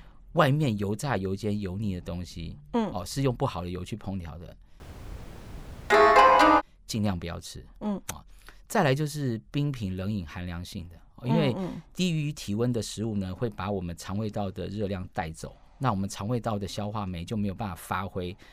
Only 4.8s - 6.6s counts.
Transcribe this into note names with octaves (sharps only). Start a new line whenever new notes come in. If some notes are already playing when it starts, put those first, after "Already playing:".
G#3 A3 E4 G#4 F5
D3 C5 F5 G#5 B5
D4 D#4